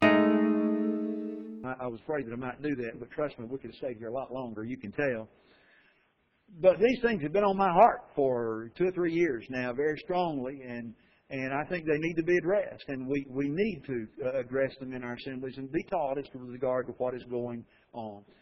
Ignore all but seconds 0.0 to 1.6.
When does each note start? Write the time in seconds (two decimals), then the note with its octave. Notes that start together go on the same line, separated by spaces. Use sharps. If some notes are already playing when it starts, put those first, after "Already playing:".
0.02 G#3 A3 D#4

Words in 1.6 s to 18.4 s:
I, I was afraid that I might do that, but trust me, we could have stayed here a lot longer. You can tell. But these things have been on my heart for two or three years now, very strongly, and and I think they need to be addressed, and we we need to uh, address them in our assemblies and be taught as to regard to what is going on.